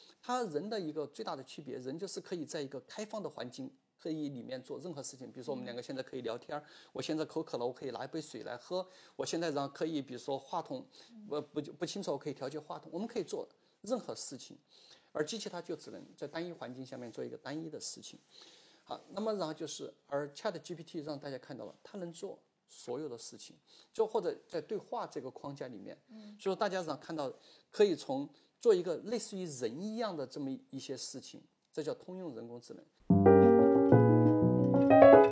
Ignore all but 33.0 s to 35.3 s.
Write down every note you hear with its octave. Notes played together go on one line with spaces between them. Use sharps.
G2
C#4 G4 A#4
A#3
C#4
C#4
A#2 G#4 B4
D#4
D#4
B1
C#4
C#4
C#4 D#5 G5
C#5 E5
G#4 B4